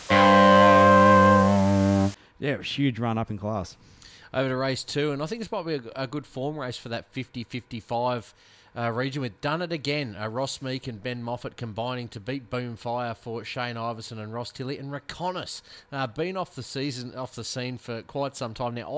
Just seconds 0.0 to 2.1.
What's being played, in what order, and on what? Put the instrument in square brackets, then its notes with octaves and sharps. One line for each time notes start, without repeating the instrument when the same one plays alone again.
[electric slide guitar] G2 [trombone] C5